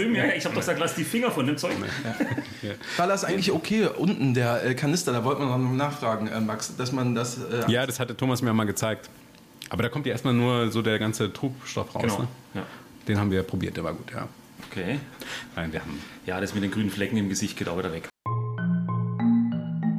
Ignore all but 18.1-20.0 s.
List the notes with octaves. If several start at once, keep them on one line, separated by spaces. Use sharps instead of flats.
A#2
F3
A#2
A#3
E3
A3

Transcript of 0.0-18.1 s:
drüben, ja, ich habe doch gesagt, lass die Finger von dem Zeug. War das eigentlich okay, unten der äh, Kanister, da wollte man noch nachfragen, äh, Max, dass man das... Äh, Ja, das hatte Thomas mir mal gezeigt. Aber da kommt ja erstmal nur so der ganze Trubstoff raus. Genau. Ne? Den haben wir probiert, der war gut, ja. Okay. Nein, wir haben. Ja, das mit den grünen Flecken im Gesicht geht auch wieder weg.